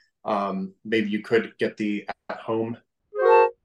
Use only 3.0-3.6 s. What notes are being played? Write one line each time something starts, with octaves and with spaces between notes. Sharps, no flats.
F#4 G#4 A#4 C5 A5